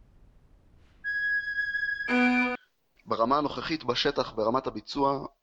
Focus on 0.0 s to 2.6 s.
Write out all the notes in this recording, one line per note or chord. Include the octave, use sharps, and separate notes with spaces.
G#6
B3 D7